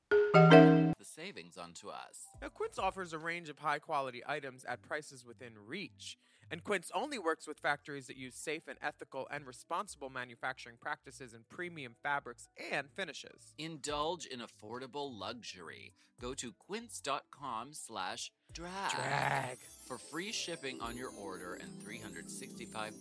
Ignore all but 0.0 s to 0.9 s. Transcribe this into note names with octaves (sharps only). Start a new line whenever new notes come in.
G#4
E3 G4 D#5 F#5
C#4 D#4 A#4 C#5 E5 F#5